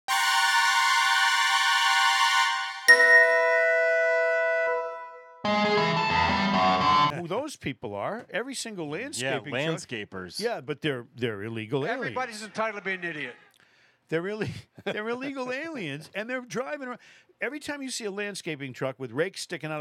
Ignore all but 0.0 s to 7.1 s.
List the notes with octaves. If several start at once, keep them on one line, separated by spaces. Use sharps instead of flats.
G5 A#5 C6 C#6 F#6 A6
B4 E5 A#6
G#3
G#4
E3
A5
E2
G3
F#2
D3